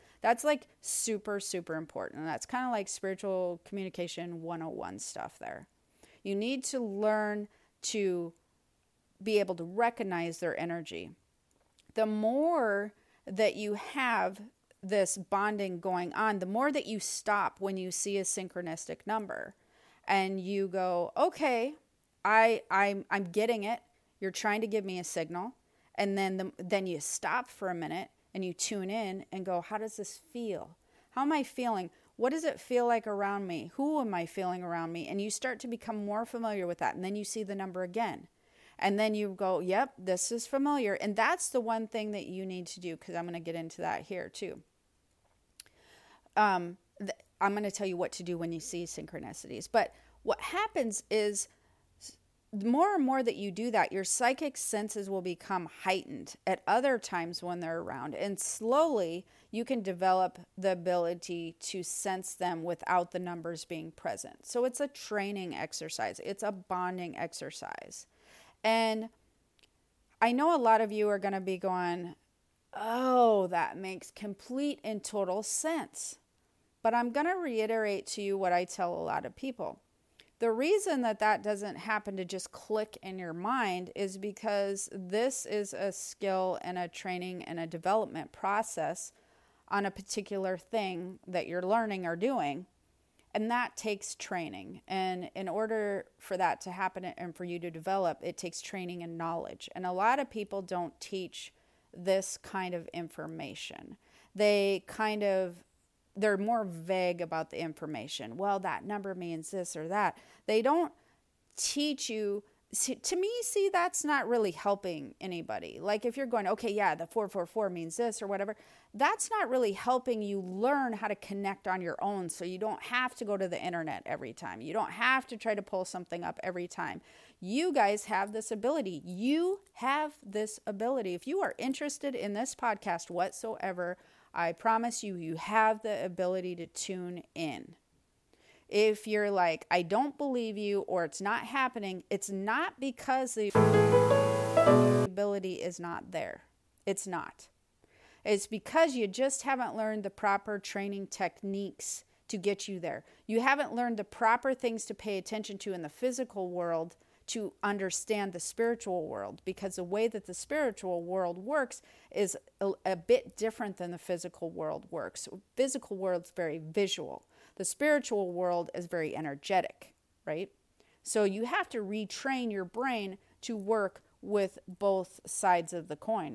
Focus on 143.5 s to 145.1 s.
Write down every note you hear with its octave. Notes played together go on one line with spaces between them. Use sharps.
A2 E3 G#3 A4
G#4
B4
C#5
E5
B2 G#3 D5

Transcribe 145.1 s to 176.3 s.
ability is not there. It's not. It's because you just haven't learned the proper training techniques to get you there. You haven't learned the proper things to pay attention to in the physical world to understand the spiritual world because the way that the spiritual world works is a, a bit different than the physical world works. Physical world's very visual. The spiritual world is very energetic, right? So you have to retrain your brain to work with both sides of the coin,